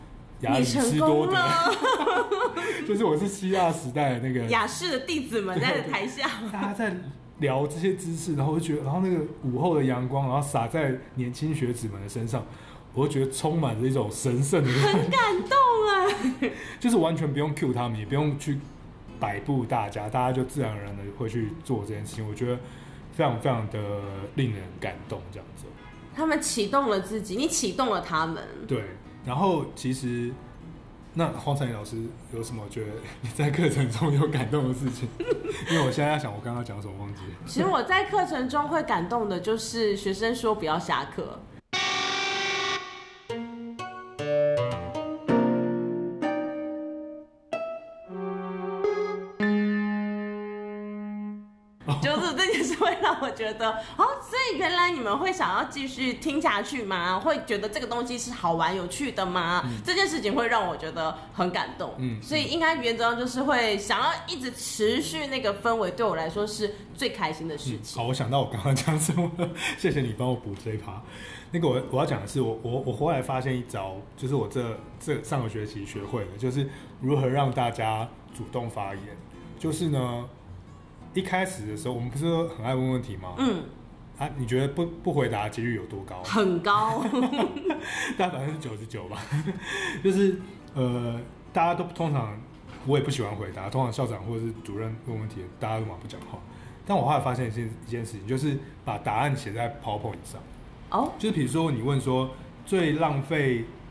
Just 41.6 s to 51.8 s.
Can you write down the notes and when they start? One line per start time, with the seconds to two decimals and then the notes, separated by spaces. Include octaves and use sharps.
41.74 F#4 G4
43.30 A#3
43.79 F#4
44.19 D3
44.57 B2
44.71 F2
44.95 D#4
45.28 C3 F3 A#3 D4 A#4
46.22 D#4 D5 G5
47.53 E5
48.07 F#3 G4
48.84 G#4
49.40 G#3 A6